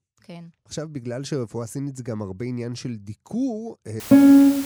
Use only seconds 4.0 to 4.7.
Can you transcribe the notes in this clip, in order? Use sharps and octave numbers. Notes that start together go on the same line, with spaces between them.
C#4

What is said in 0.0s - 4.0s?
כן. עכשיו, בגלל שרפואה סינית זה גם הרבה עניין של דיקור,